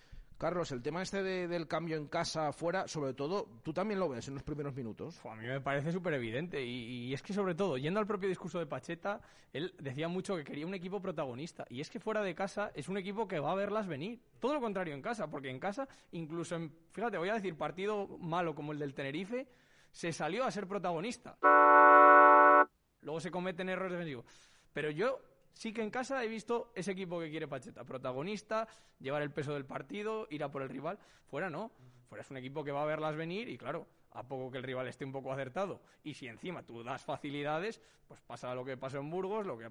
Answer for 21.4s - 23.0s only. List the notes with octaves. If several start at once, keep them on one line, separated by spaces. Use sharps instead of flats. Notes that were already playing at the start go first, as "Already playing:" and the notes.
D4 F#4 A4 B4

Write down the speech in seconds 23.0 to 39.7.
Luego se cometen errores. Pero yo sí que en casa he visto ese equipo que quiere Pacheta. Protagonista, llevar el peso del partido, ir a por el rival. Fuera no. Fuera es un equipo que va a verlas venir y claro, a poco que el rival esté un poco acertado. Y si encima tú das facilidades, pues pasa lo que pasó en Burgos, lo que